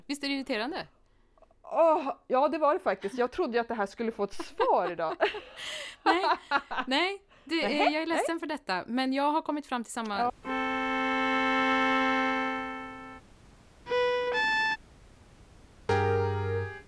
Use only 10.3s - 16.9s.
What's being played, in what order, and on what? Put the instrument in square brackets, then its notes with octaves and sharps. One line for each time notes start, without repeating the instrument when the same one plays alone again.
[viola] C4 A4
[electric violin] B4
A5
[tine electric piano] G2 [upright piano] G4 G#4 [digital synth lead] A#4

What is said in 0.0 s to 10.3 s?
Visst är det irriterande? Oh, ja, det var det faktiskt. Jag trodde att det här skulle få ett svar idag. nej, nej, det, jag är ledsen nej. för detta, men jag har kommit fram till samma ja.